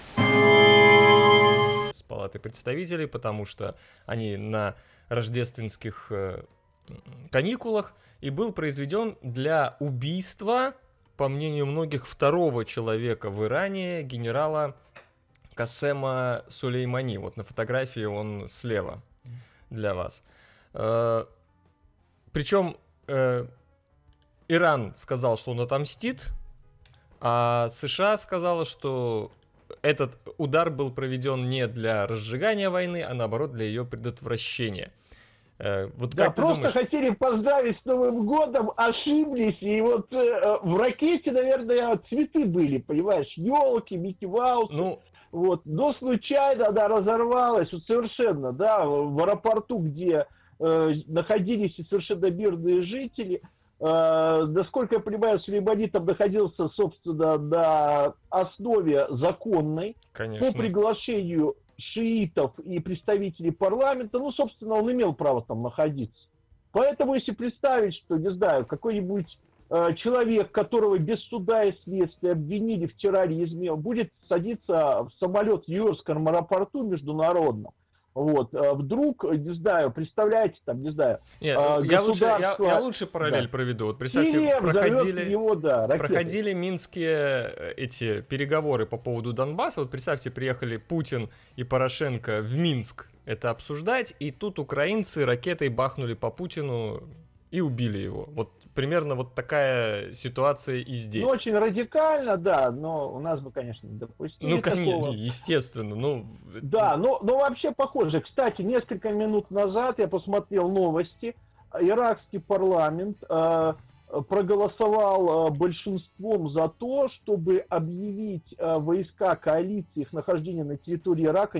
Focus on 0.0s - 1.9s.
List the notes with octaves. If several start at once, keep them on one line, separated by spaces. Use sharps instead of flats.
A2 C3 G#3 E4 G#4 D5 C6